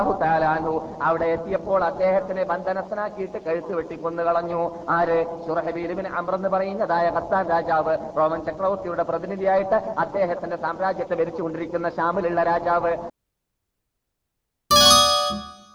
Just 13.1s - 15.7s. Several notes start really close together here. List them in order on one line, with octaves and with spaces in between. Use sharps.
D5 G#5 F#5 C#6 D#6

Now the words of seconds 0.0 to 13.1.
അൻഹു. അവിടെ എത്തിയപ്പോൾ അദ്ദേഹത്തിനെ ബന്ധനസ്ഥനാക്കിയിട്ട് കഴുത്ത് വെട്ടി കൊന്നു കളഞ്ഞു ആര് സുറഹബീലിബിൻ അമ്ര എന്ന് പറയുന്നതായ ഖത്താൻ രാജാവ്. റോമൻ ചക്രവർത്തിയുടെ പ്രതിനിധിയായിട്ട് അദ്ദേഹത്തിന്റെ സാമ്രാജ്യത്തെ ഭരിച്ചുകൊണ്ടിരിക്കുന്ന ഷാമിലുള്ള രാജാവ്.